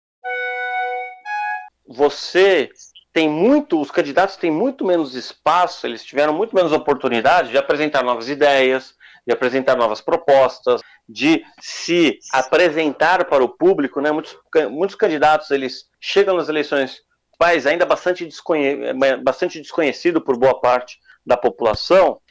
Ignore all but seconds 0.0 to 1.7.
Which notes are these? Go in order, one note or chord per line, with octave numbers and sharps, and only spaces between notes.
B4 F#5
F#5 G#5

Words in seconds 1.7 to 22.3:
você tem muito, os candidatos têm muito menos espaço, eles tiveram muito menos oportunidade de apresentar novas ideias, de apresentar novas propostas, de se apresentar para o público, né? Muitos, muitos candidatos eles chegam nas eleições pais ainda bastante, desconhe bastante desconhecido por boa parte da população.